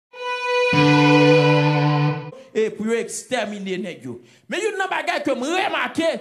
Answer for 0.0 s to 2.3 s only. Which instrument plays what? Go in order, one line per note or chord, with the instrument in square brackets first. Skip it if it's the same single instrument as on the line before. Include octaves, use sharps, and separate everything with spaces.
[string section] B4
[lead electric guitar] D3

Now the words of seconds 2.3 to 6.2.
et pour exterminer nèg Mais il y a une bagaille que je remarqué